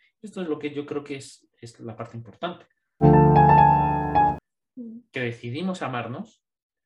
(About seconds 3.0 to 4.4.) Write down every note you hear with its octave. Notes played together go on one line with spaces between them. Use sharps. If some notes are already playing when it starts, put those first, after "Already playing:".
Already playing: D2 D3 F3 A3 G5
A5
G#5
A5
G#5
G#5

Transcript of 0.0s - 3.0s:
Esto es lo que yo creo que es, es la parte importante.